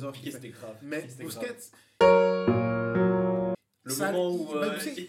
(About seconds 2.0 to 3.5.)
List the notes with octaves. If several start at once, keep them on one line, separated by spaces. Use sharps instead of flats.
F#3 A#4 C#5
A#2
F#3